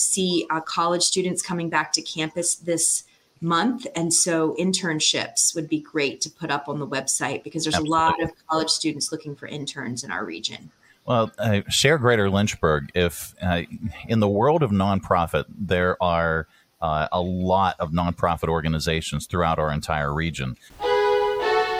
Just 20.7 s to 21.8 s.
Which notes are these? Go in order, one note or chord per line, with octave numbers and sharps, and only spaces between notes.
G#4 B4
F#4 A4